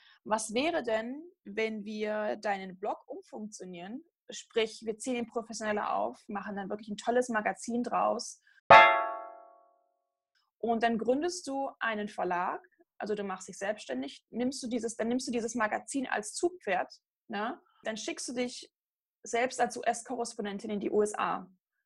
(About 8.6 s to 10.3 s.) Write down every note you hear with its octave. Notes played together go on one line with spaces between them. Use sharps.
C#5 E5 F5 G5 A5 D#6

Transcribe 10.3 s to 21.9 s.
und dann gründest du einen Verlag, also du machst dich selbstständig, nimmst du dieses, dann nimmst du dieses Magazin als Zugpferd, ne? dann schickst du dich selbst als US-Korrespondentin in die USA.